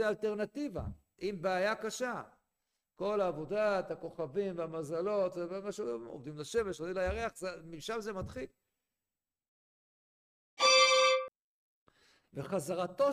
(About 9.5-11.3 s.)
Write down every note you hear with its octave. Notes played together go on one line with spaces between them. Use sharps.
C5 D6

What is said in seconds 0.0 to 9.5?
אלטרנטיבה, עם בעיה קשה. כל עבודת הכוכבים והמזלות, עובדים לשמש, עובדים לירח, משם זה מתחיל.